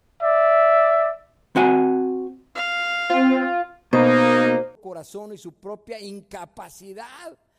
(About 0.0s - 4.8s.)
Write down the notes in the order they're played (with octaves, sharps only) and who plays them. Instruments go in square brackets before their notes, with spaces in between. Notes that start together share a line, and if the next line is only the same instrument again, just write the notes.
[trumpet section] D5 E5
[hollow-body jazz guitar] C4 F#4 G#5
[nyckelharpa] F5
[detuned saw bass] C4 [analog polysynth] F4
[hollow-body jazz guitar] B2 [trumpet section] A#3 D#4 [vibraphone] C5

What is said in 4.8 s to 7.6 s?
corazón y su propia incapacidad